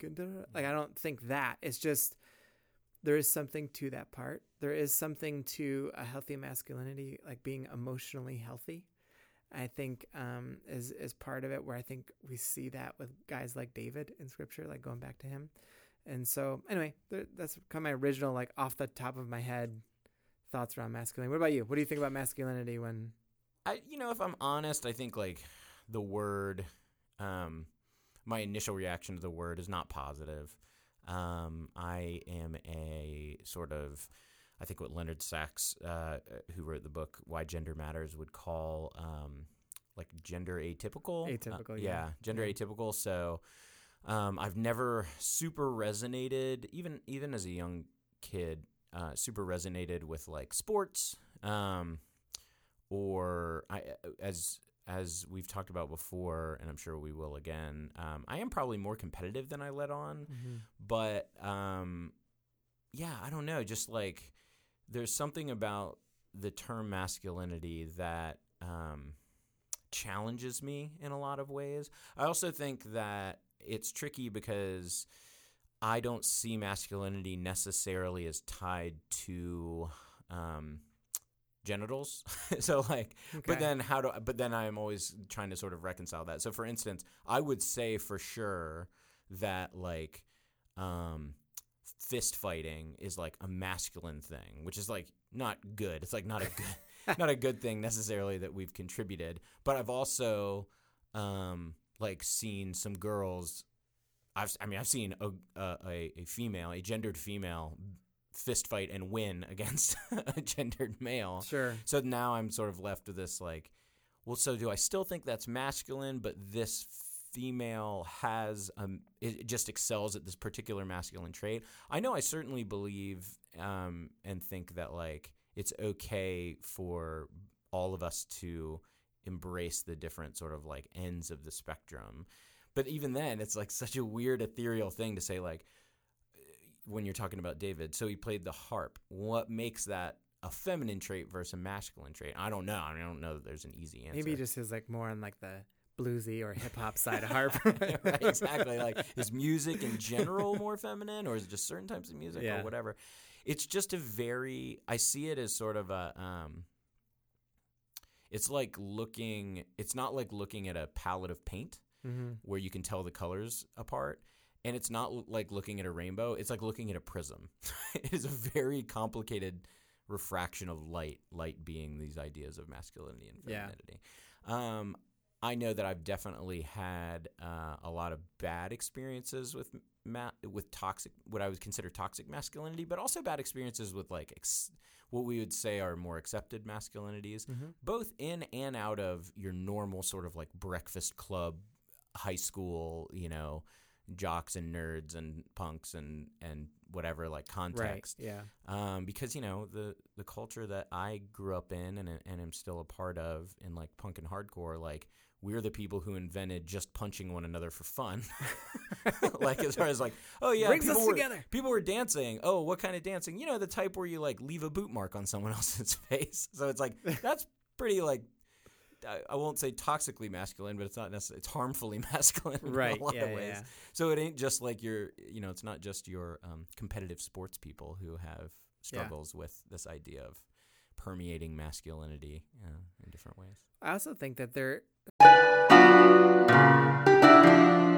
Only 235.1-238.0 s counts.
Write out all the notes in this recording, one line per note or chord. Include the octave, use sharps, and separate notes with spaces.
B4 D5 G#5
F#3 B3 D4 F4 F#4
A#2 C#3
G4
D4 E4 F#4
F3 D4